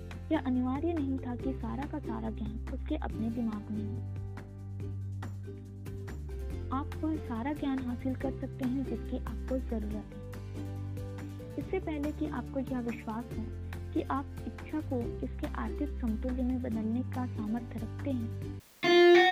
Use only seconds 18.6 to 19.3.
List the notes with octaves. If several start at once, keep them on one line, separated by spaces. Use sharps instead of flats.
F4
F#4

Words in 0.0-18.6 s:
यह अनिवार्य नहीं था कि सारा का सारा ज्ञान उसके अपने दिमाग में हो। आप वह सारा ज्ञान हासिल कर सकते हैं जिसकी आपको ज़रूरत है। इससे पहले कि आपको यह विश्वास हो कि आप इच्छा को इसके आर्थिक समतुल्य में बदलने का सामर्थ्य रखते हैं,